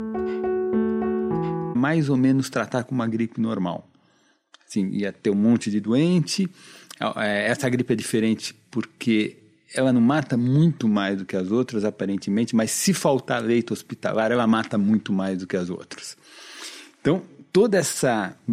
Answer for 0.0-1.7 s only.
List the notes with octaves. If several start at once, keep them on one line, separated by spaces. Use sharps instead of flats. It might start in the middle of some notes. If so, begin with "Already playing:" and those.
Already playing: A3
F#4
F#4
A3
F#4
E3